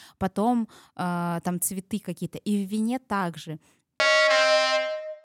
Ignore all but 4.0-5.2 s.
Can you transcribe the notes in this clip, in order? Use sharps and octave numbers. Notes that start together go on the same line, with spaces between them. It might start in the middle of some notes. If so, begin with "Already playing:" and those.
Already playing: C#4 D#5
C4